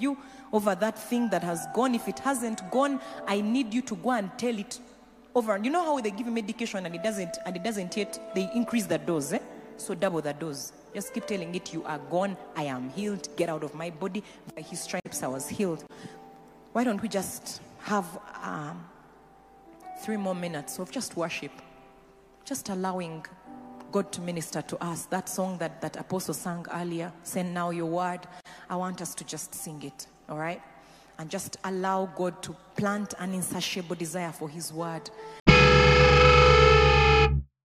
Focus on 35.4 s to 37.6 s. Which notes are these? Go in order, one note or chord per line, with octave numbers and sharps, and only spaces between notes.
C#2 D3 F#3 G#4 A4 B4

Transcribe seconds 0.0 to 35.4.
you over that thing that has gone. If it hasn't gone, I need you to go and tell it over. You know how they give medication and it doesn't and it doesn't yet they increase the dose, eh? So double the dose. Just keep telling it, you are gone, I am healed, get out of my body. By his stripes I was healed. Why don't we just have um, three more minutes of just worship, just allowing God to minister to us. That song that, that Apostle sang earlier, Send Now Your Word, I want us to just sing it, all right? And just allow God to plant an insatiable desire for His word